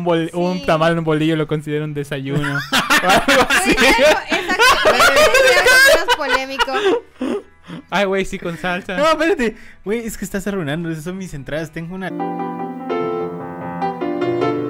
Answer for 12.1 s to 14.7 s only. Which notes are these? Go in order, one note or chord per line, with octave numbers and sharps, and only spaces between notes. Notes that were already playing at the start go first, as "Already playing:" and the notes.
Already playing: F3 D4
B3 G4
B3 G4
C4 G4
C4
F4 A4
E3
F2
F2
F2
B3 G4
D4 F4
B2 F4
D3 F4 A4